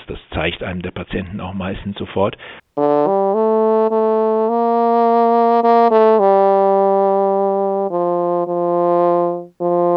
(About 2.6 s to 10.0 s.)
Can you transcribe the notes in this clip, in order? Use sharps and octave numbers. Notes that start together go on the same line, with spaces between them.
D3
G3
A3
A3
A#3
A#3
A3
G3
F3
F3
F3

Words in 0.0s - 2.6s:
Das zeigt einem der Patienten auch meistens sofort.